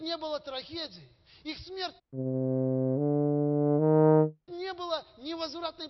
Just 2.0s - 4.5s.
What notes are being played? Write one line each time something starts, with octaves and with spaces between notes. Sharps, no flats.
C3
D3
D#3